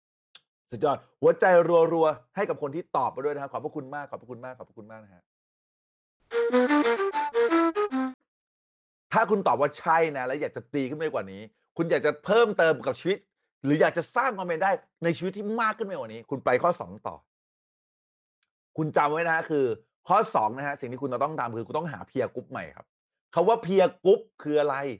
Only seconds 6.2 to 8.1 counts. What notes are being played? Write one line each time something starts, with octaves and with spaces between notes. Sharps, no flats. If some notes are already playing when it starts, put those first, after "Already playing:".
A#4
B3
D4
A#4
G4
A5
A#4
E4
G#4
C4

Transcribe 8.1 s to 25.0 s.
ถ้าคุณตอบว่าใช่นะ แล้วอยากจะตีขึ้นไปกว่านี้คุณอยากจะเพิ่มเติมกับชีวิตหรืออยากจะสร้างความเป็นได้ในชีวิตที่มากขึ้นไปกว่านี้ คุณไปข้อสองต่อคุณจำไว้นะคือข้อสองนะฮะสิ่งที่คุณต้องทำคือคุณต้องหาเพียร์กรุ๊ปใหม่ครับ คำว่า peer group คืออะไร